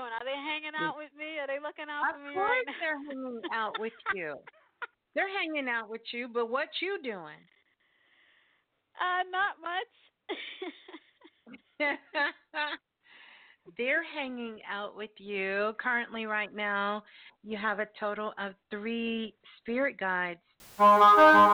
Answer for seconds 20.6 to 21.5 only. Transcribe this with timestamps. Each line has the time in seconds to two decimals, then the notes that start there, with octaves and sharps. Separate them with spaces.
20.80 G#3
21.00 G#4
21.17 D#4
21.33 G#3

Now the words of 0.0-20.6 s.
Are they hanging out with me? Are they looking out of for me Of course right they're hanging out with you. they're hanging out with you, but what you doing? Uh, not much. they're hanging out with you currently right now. You have a total of three spirit guides